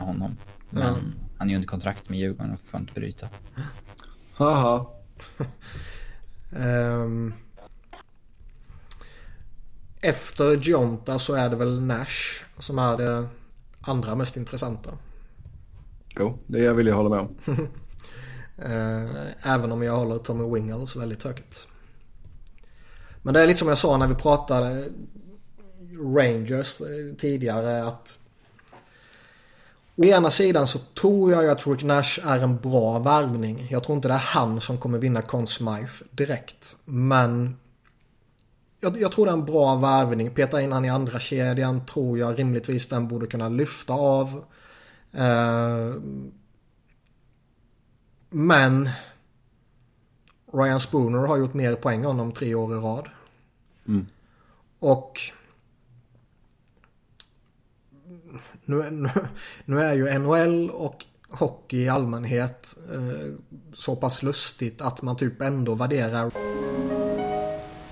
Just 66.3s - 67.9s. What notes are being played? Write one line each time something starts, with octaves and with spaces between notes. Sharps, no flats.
G#3 C5
C#3
C#5
F2
G#3 D#5
D#3
F#5
D#5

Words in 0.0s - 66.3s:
honom. Men mm. han är ju under kontrakt med Djurgården och får inte bryta. Haha. um, efter Jonta så är det väl Nash som är det andra mest intressanta. Jo, det vill jag hålla med om. Eh, även om jag håller Tommy Wingles väldigt högt. Men det är lite som jag sa när vi pratade Rangers eh, tidigare att Å ena sidan så tror jag att Rick Nash är en bra värvning. Jag tror inte det är han som kommer vinna Conn Smythe direkt. Men jag, jag, tror det är en bra värvning. Peta in han i andra kedjan tror jag rimligtvis den borde kunna lyfta av. Eh, men Ryan Spooner har gjort mer poäng än honom tre år i rad. Mm. Och nu, nu, nu, är ju NHL och hockey i allmänhet eh, så pass lustigt att man typ ändå värderar